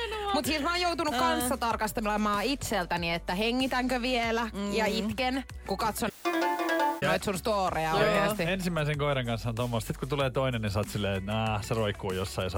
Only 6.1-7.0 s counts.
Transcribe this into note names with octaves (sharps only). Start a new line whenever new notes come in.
G3 F4
E4
D4 F4
E3 F4
E4
D4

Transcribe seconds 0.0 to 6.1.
Mutta siis mä oon joutunut kanssa tarkastelemaan itseltäni, että hengitänkö vielä ja itken, kun katson